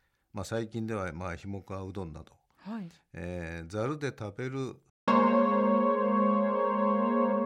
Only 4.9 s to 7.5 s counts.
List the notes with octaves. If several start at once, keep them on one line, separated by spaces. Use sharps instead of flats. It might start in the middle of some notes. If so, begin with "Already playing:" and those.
G#3 A#3 C5 C#5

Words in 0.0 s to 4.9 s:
まあ、最近ではまあひもかわうどんなど、はいえー、ざるで食べる